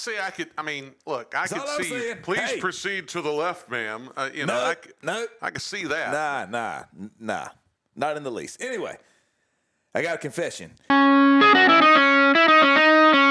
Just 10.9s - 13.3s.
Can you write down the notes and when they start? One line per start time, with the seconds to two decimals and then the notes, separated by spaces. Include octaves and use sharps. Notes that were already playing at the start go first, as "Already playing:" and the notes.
Already playing: C#4
11.41 G#4
11.55 F#4
11.69 E4
11.82 D#4
11.95 C#4
12.35 E4
12.48 D#4
12.62 C#4
12.76 D#4
13.14 C#4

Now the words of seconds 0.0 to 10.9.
See, I could. I mean, look, I That's could see. saying. Please Hey. proceed to the left, ma'am. Uh, you know, No, I could, no. I could see that. Nah, nah, nah. Not in the least. Anyway, I got a confession.